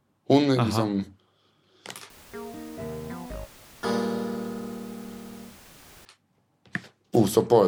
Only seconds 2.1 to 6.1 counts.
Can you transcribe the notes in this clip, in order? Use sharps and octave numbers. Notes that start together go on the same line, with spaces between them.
A#3 G#4
D#4
D#2 C3 E5
F3 B3
G#1 C#5 D#5
G2 A#2 G3 G#3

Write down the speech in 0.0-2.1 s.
Hon är liksom